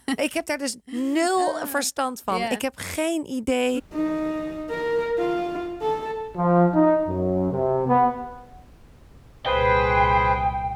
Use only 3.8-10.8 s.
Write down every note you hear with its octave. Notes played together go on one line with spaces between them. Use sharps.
D#4
A#4
F4
A4
F3
D#4
F#2
C3
B3
C2 A#2 G#4 B4 C5 G5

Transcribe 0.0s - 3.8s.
Ik heb daar dus nul uh, verstand van. Ik heb geen idee.